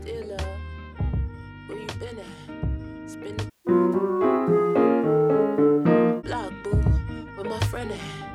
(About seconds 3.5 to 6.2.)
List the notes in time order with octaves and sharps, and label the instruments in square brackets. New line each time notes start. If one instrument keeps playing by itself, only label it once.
[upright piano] F#3 B3 [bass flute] F4
[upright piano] G3 [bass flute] F#4
[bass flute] G4
F#4
[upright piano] C4 E4 G#4
[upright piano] F3 [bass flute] G#4
[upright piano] A#3 C#4 F4
[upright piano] D#3 [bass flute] A4
[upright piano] G#3 C#4
[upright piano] D3 [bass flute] A4
[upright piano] F3 A#3 D#4 [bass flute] F4